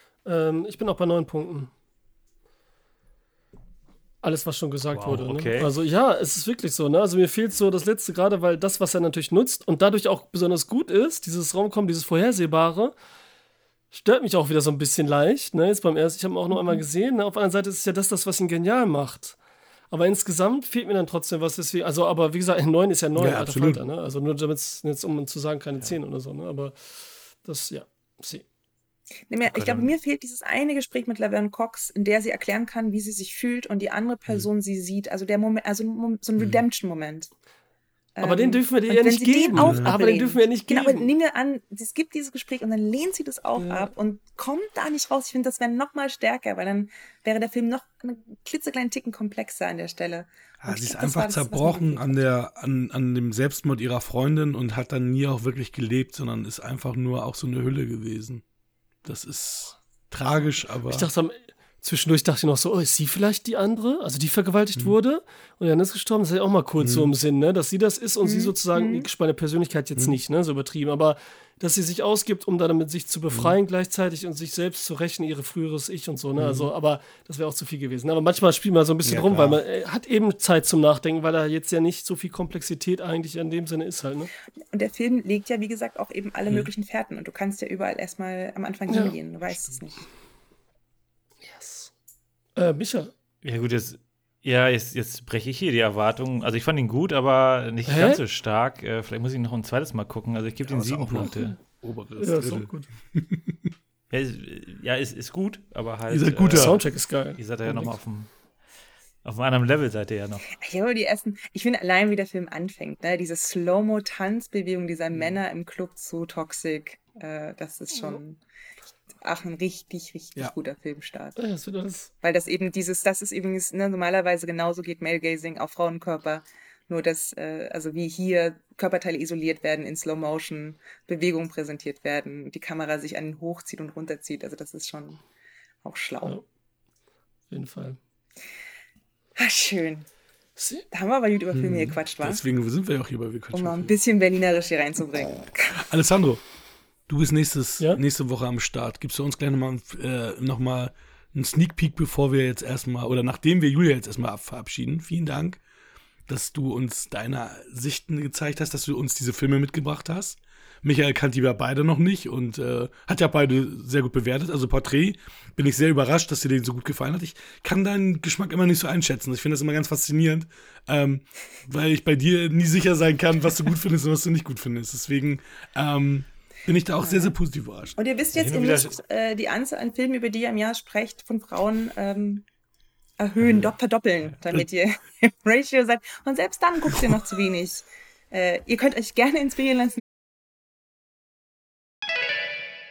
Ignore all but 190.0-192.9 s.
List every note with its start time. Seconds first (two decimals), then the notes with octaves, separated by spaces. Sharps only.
192.02 G#5
192.09 E5
192.16 B4
192.22 C#5
192.29 D5